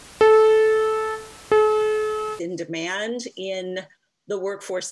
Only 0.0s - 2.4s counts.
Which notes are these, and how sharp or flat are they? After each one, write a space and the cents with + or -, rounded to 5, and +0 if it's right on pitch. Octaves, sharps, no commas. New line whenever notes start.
A4 -15
A4 -45